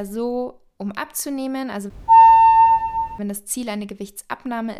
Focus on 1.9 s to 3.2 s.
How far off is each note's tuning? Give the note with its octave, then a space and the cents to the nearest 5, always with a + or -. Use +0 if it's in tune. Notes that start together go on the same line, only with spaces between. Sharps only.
A5 +45